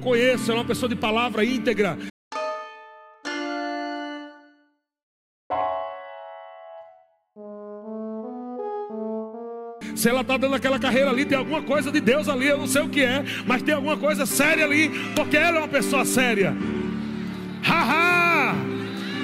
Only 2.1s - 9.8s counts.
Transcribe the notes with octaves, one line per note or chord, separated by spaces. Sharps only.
A4 D#5
D4 F4 F5 F#6
C#5 E5 F#5 G#5 A#5 C6
G#3
A3
B3
G#4
A3
A#3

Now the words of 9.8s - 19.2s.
Se ela está dando aquela carreira ali, tem alguma coisa de Deus ali. Eu não sei o que é, mas tem alguma coisa séria ali, porque ela é uma pessoa séria. Haha!